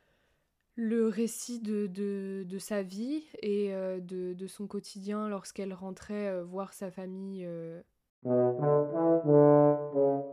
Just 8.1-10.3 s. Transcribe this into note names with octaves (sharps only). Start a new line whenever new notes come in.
B2
D3
E3
D3
C#3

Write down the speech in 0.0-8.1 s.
le récit de, de, sa vie et de, de, son quotidien lorsqu'elle rentrait voir sa famille